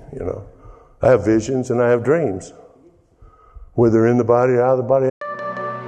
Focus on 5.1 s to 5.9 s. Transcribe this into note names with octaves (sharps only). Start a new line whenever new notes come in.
B2 F#3 A3 D5
D5
D5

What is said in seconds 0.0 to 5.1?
you know. I have visions and I have dreams. Whether in the body or out of the body,